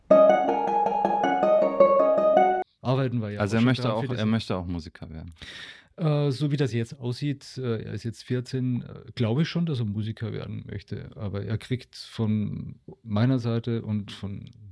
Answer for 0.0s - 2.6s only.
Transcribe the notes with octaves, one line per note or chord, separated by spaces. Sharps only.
C#4 D#5
F#5
A#4 G#5
G#5
A#4 G#5
G#5
C#4 F#5
D#5
A#4 C#5
C#5
C#4 D#5
D#5
F#4 F#5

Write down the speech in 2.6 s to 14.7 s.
arbeiten wir ja. Also er möchte auch, er möchte auch Musiker werden. Äh, so wie das jetzt aussieht, äh, er ist jetzt 14, äh, glaube ich schon, dass er Musiker werden möchte. Aber er kriegt von meiner Seite und von